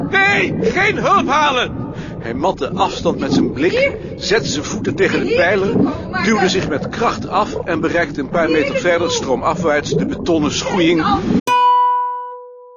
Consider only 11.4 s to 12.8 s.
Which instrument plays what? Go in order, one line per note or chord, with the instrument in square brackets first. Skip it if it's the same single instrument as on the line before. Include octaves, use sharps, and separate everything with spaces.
[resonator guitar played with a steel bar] B4